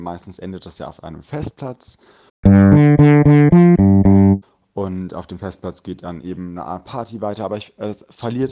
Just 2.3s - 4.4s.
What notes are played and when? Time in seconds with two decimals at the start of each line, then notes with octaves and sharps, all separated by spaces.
2.45 G2
2.72 D3
2.99 D3
3.25 D3
3.52 F3
3.79 G2
4.05 G2